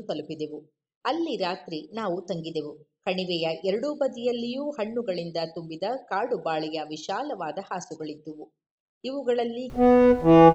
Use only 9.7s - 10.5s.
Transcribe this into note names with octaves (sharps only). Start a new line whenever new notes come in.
B3
E3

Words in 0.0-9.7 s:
ತಲುಪಿದೆವು. ಅಲ್ಲಿ ರಾತ್ರಿ ನಾವು ತಂಗಿದೆವು. ಕಣಿವೆಯ ಎರಡೂ ಬದಿಯಲ್ಲಿಯೂ ಹಣ್ಣುಗಳಿಂದ ತುಂಬಿದ ಕಾಡು ಬಾಳೆಯ ವಿಶಾಲವಾದ ಹಾಸುಗಳಿದ್ದುವು. ಇವುಗಳಲ್ಲಿ